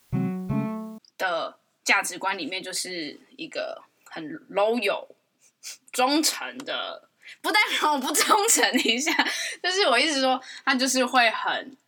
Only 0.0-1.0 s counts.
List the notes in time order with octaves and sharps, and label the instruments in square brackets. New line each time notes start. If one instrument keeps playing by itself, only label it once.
[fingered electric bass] C3 E3 G#3 C4 [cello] F#3
[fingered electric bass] C#3 G#3 C#4 [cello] A3